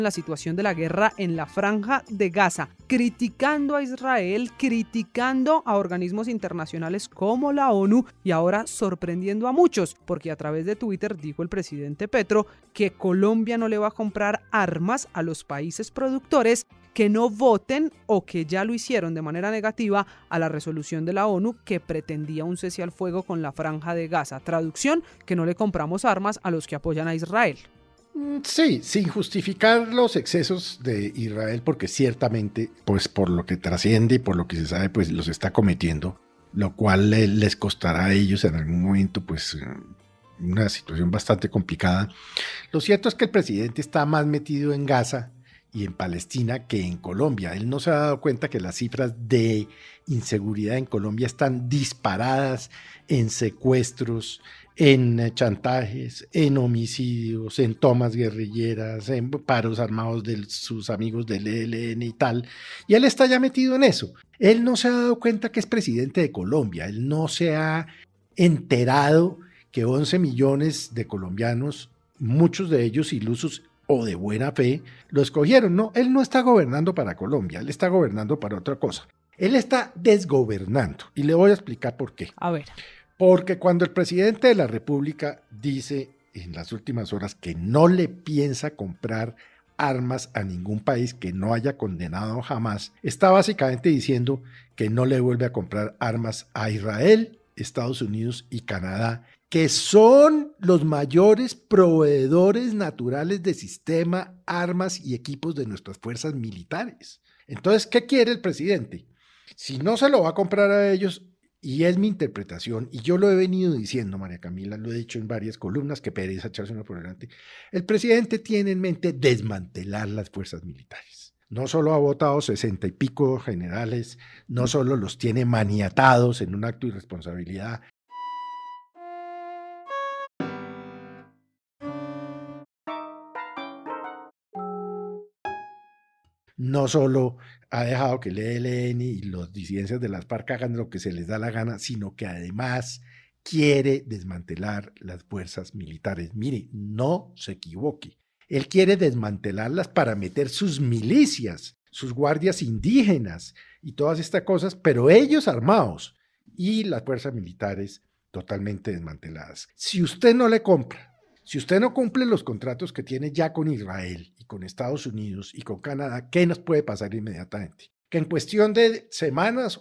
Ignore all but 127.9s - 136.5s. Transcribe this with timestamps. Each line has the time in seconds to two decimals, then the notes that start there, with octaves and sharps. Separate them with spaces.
128.11 B5
128.98 F4
129.88 C#5
130.40 G#1 G3 B3
131.82 C#3 D4
132.87 D#4 E5 C#6 D6
133.35 B4 F5 A5 A#5
133.57 C#4 E4 G5 D6
133.86 D#4 A4 A#4 C5
134.04 F#5
134.55 F#3 G#4 G5 E6
135.45 G#5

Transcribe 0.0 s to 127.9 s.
en la situación de la guerra en la franja de Gaza, criticando a Israel, criticando a organismos internacionales como la ONU y ahora sorprendiendo a muchos, porque a través de Twitter dijo el presidente Petro que Colombia no le va a comprar armas a los países productores que no voten o que ya lo hicieron de manera negativa a la resolución de la ONU que pretendía un cese al fuego con la franja de Gaza. Traducción, que no le compramos armas a los que apoyan a Israel. Sí, sin justificar los excesos de Israel, porque ciertamente, pues por lo que trasciende y por lo que se sabe, pues los está cometiendo lo cual les costará a ellos en algún momento, pues, una situación bastante complicada. Lo cierto es que el presidente está más metido en Gaza y en Palestina que en Colombia. Él no se ha dado cuenta que las cifras de inseguridad en Colombia están disparadas en secuestros, en chantajes, en homicidios, en tomas guerrilleras, en paros armados de sus amigos del ELN y tal. Y él está ya metido en eso. Él no se ha dado cuenta que es presidente de Colombia. Él no se ha enterado que 11 millones de colombianos, muchos de ellos ilusos o de buena fe, lo escogieron. No, él no está gobernando para Colombia, él está gobernando para otra cosa. Él está desgobernando. Y le voy a explicar por qué. A ver. Porque cuando el presidente de la República dice en las últimas horas que no le piensa comprar armas a ningún país que no haya condenado jamás, está básicamente diciendo que no le vuelve a comprar armas a Israel, Estados Unidos y Canadá, que son los mayores proveedores naturales de sistema, armas y equipos de nuestras fuerzas militares. Entonces, ¿qué quiere el presidente? Si no se lo va a comprar a ellos, y es mi interpretación, y yo lo he venido diciendo, María Camila, lo he dicho en varias columnas, que pereza echarse una por delante. El presidente tiene en mente desmantelar las fuerzas militares. No solo ha votado sesenta y pico generales, no solo los tiene maniatados en un acto de irresponsabilidad,